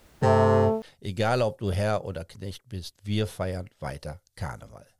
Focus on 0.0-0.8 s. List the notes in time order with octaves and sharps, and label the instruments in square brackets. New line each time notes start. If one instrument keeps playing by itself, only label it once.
[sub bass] G2 [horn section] C3 [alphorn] A3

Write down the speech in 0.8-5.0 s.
egal ob du Herr oder Knecht bist, wir feiern weiter Karneval.